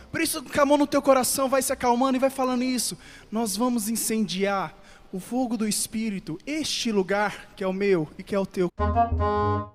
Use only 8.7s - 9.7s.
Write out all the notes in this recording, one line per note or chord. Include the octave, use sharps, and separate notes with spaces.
E2 G#3
F2 A#3
E2
F2 G#3
G2